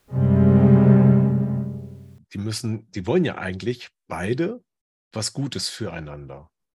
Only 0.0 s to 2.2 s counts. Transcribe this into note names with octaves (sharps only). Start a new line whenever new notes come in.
F#2 C3 G3 G#3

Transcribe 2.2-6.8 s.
die müssen, die wollen ja eigentlich beide was Gutes füreinander.